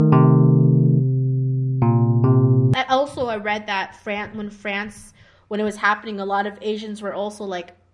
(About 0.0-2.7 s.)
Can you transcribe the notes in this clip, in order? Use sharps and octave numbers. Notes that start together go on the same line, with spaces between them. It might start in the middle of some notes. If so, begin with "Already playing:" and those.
Already playing: D#3 A3
C3
A#2
C3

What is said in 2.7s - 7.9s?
I also I read that France when France when it was happening, a lot of Asians were also like